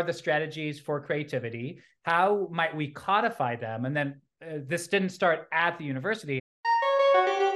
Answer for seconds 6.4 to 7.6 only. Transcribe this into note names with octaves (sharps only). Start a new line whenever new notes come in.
A#5
C#5
C#5
F#4
G4
G4